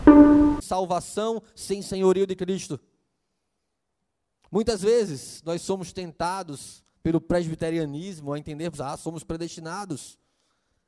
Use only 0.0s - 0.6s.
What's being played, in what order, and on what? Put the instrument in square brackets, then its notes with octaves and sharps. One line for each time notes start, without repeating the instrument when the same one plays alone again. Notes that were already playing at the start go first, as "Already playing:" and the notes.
[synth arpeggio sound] D4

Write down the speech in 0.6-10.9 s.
salvação sem senhorio de Cristo. Muitas vezes nós somos tentados pelo presbiterianismo a entendermos, ah, somos predestinados.